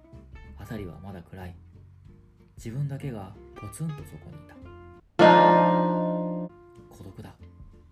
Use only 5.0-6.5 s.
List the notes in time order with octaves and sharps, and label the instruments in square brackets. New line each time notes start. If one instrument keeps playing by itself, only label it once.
[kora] F3 D4 D#4